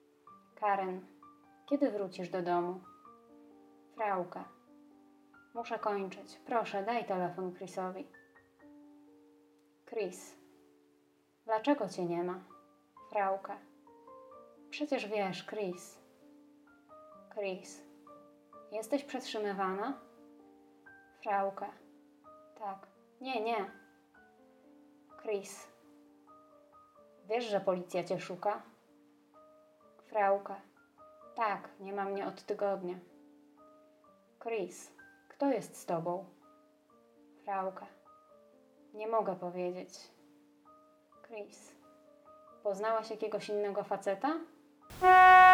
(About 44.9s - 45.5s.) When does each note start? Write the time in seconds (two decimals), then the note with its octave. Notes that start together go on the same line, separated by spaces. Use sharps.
45.04 F#4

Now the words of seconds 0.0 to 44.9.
Karen. Kiedy wrócisz do domu? Frauke. Muszę kończyć. Proszę, daj telefon Chrisowi. Chris. Dlaczego cię nie ma? Frauke. Przecież wiesz, Chris. Chris. Jesteś przetrzymywana? Frauke. Tak. Nie, nie. Chris. Wiesz, że policja cię szuka? Frauke. Tak, nie ma mnie od tygodnia. Chris, kto jest z tobą? Frauke. Nie mogę powiedzieć. Chris. Poznałaś jakiegoś innego faceta?